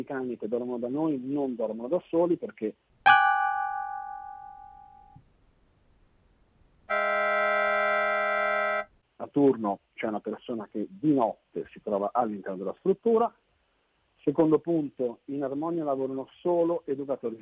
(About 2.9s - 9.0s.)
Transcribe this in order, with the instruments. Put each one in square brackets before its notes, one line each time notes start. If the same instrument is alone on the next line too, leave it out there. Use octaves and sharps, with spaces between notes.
[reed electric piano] G5 G#5 D6 F#6
[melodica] G#3 E5 F5 G5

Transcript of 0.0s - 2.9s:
i cani che dormono da noi non dormono da soli perché